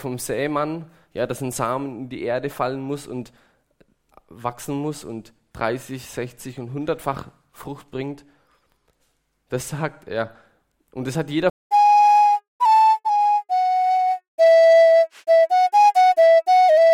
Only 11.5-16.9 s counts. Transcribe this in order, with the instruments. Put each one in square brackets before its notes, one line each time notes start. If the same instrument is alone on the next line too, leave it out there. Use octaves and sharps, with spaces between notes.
[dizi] G#5
B5
A5
A5
G#5
F#5
E5
E5
F#5
G#5
F#5
E5
F#5
D#5
E5